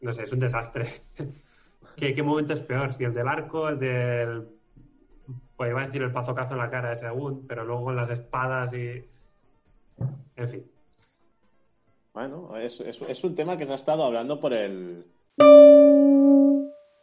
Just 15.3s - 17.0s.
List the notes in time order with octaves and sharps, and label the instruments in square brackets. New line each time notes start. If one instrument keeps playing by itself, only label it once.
[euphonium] C#4 [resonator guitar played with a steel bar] D5